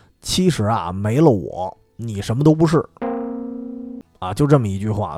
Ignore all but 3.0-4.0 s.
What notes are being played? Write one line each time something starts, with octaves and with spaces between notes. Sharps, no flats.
A#3 C4